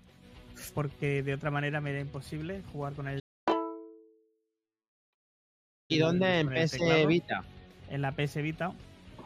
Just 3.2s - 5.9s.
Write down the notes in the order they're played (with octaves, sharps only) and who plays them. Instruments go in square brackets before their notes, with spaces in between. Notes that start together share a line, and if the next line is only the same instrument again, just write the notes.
[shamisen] E4 A4 B5